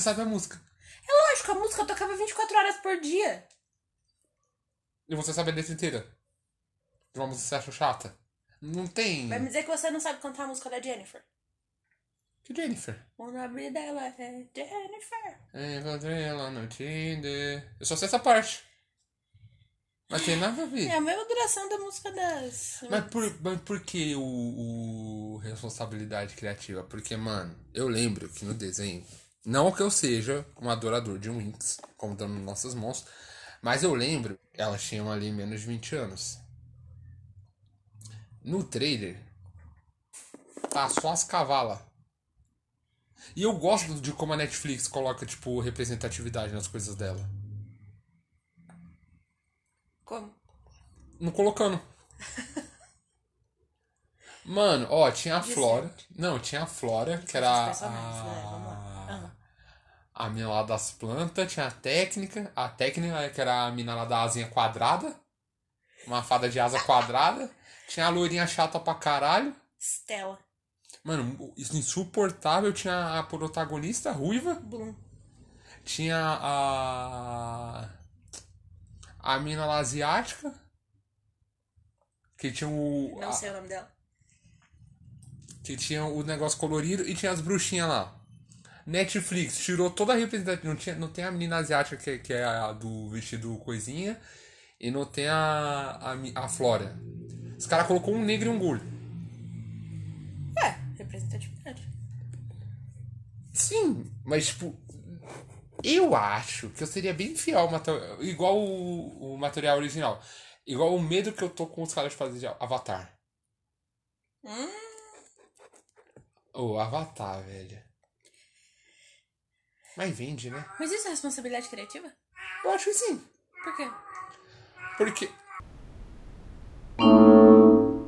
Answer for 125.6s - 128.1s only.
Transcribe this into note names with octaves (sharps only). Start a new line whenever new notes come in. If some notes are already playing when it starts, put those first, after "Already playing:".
A2 A#3 C#4 D#4